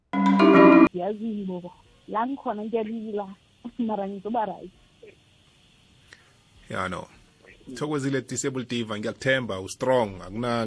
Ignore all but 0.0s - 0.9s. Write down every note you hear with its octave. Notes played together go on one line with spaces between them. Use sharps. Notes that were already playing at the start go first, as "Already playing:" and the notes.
G3 C#4
C#4 B5
D#4 E4 G4 E5 C#6
F3 F#3 C4 C#4 E4 F#4
E4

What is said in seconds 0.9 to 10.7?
yazi bobo la ngikhona ngiyalila mara ngizoba right. Ya no thokozile disable diva ngiyakuthemba ustrong akuna